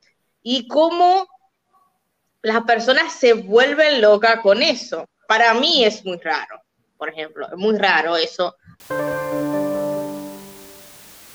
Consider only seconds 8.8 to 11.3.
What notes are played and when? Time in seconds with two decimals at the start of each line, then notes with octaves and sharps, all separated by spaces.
8.90 D3 C5
8.99 D5
9.08 D4 C5
9.32 D3
9.53 G3 D5
9.75 D3
9.96 G3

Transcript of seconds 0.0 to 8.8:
Y cómo las personas se vuelven locas con eso. Para mí es muy raro, por ejemplo, es muy raro eso.